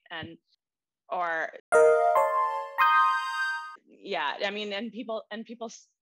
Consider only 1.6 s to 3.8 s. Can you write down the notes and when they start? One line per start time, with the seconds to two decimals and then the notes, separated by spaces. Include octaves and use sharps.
1.72 A#4 D#5 F5
2.15 C#5 A5 C6
2.78 A#5 C6 D#6 G6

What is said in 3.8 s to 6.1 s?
yeah i mean and people and people